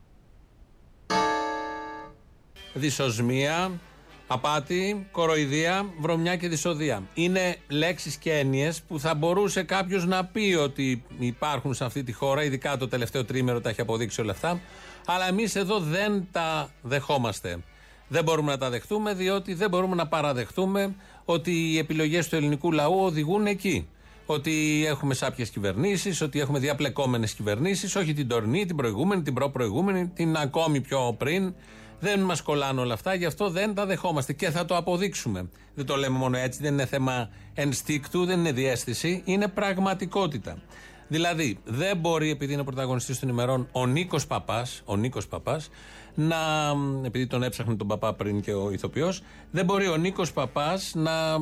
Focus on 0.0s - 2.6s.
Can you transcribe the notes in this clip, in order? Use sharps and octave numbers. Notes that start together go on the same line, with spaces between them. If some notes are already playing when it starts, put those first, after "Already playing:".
C#4 D#4 F4 A4 C#5 D5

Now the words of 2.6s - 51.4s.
δυσοσμία, απάτη, κοροϊδία, βρωμιά και δυσοδεία. Είναι λέξεις και έννοιες που θα μπορούσε κάποιος να πει ότι υπάρχουν σε αυτή τη χώρα, ειδικά το τελευταίο τρίμερο τα έχει αποδείξει όλα αυτά, αλλά εμείς εδώ δεν τα δεχόμαστε. Δεν μπορούμε να τα δεχτούμε διότι δεν μπορούμε να παραδεχτούμε ότι οι επιλογές του ελληνικού λαού οδηγούν εκεί. Ότι έχουμε σάπιες κυβερνήσεις, ότι έχουμε διαπλεκόμενες κυβερνήσεις, όχι την τωρινή, την προηγούμενη, την προ-προηγούμενη, την ακόμη πιο πριν. Δεν μας κολλάνε όλα αυτά, γι' αυτό δεν τα δεχόμαστε και θα το αποδείξουμε. Δεν το λέμε μόνο έτσι, δεν είναι θέμα ενστίκτου, δεν είναι διέστηση, είναι πραγματικότητα. Δηλαδή, δεν μπορεί, επειδή είναι πρωταγωνιστής των ημερών, ο Νίκος Παπάς, ο Νίκος Παπάς, να. επειδή τον έψαχνε τον Παπά πριν και ο ηθοποιός, δεν μπορεί ο Νίκος Παπάς να